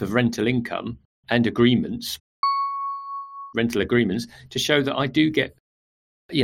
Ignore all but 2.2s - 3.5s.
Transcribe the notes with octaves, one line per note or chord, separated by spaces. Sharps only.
C#6